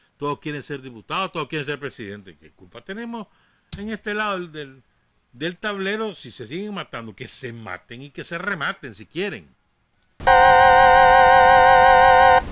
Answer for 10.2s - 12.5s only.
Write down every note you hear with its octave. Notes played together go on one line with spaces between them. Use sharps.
C5 F#5 G5 A#5